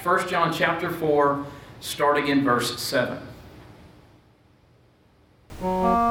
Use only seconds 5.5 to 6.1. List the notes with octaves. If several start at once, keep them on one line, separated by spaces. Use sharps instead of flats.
F#3
A#3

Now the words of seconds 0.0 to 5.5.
1 John chapter 4, starting in verse 7.